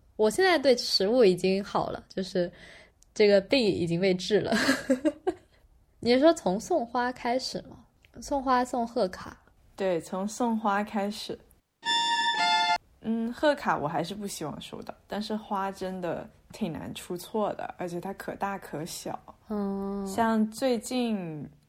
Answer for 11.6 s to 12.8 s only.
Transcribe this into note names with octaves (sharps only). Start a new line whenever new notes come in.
A#5 A6
F5 A5